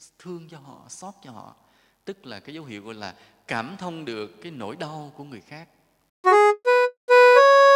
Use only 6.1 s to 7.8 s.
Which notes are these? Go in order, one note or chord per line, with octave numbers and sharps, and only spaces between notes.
F#4
G#4
B4
B4
C#5